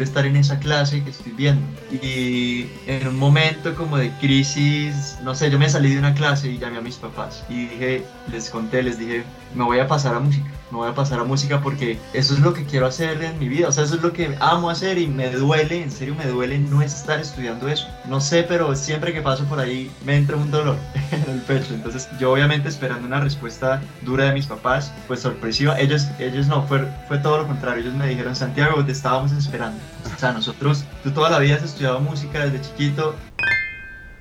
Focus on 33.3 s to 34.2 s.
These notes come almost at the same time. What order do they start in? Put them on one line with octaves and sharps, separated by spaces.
D#7 G6 A6 C7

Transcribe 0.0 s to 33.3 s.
estar en esa clase que estoy viendo. Y en un momento como de crisis, no sé, yo me salí de una clase y llamé a mis papás y dije, les conté, les dije, me voy a pasar a música me voy a pasar a música porque eso es lo que quiero hacer en mi vida, o sea, eso es lo que amo hacer y me duele, en serio me duele no estar estudiando eso. No sé, pero siempre que paso por ahí me entra un dolor en el pecho. Entonces yo obviamente esperando una respuesta dura de mis papás, pues sorpresiva. Ellos, ellos no, fue, fue todo lo contrario. Ellos me dijeron, Santiago, te estábamos esperando. O sea, nosotros, tú toda la vida has estudiado música desde chiquito,